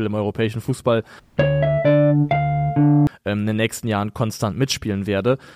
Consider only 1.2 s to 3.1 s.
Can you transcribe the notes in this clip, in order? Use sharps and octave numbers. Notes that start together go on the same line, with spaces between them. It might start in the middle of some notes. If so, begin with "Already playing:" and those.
D2 C#5
E5
D3 D5
D2 F5
D3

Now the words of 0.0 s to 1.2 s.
im europäischen Fußball